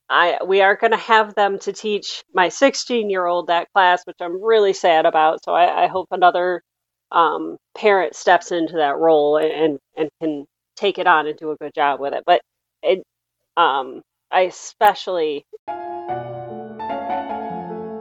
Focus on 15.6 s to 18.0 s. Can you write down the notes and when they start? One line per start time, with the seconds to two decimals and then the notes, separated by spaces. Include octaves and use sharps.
15.68 F4 F5 G#5
15.89 F4
16.08 B2 D5 F#5
16.28 F4
16.50 A3
16.69 A3
16.79 A5
16.89 C#4 F5 G#5
17.09 C#4 F#5 A5
17.29 A3 F5 G#5
17.50 F3
17.70 A3